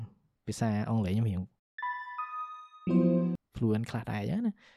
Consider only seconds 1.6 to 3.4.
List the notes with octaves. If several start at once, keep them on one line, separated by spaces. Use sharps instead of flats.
B5 A6
D#6
F3 F#3 B3 E4 C5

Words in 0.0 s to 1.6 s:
ភាសាអង់គ្លេសខ្ញុំរៀង